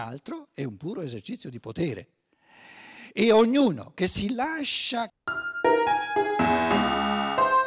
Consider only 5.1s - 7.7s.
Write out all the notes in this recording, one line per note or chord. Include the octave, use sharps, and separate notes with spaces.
F6
A#4
G#5
G#4
E2
C#2
C5